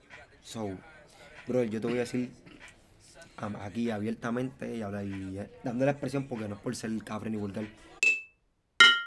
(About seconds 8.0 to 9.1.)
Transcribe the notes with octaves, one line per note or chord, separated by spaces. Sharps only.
E7
F6 A#6 C7 F#7 G7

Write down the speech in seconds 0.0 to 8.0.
So, bro, yo te voy a decir aquí abiertamente y, habla- y, eh, dando la expresión porque no es por ser cabrón ni vulgar,